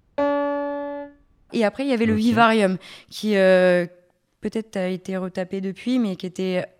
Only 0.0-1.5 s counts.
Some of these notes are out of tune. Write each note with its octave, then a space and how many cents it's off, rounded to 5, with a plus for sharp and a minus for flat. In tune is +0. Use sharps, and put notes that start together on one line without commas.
D4 -45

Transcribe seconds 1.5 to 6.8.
Et après, il y avait le vivarium, qui euh, peut-être a été retapé depuis, mais qui était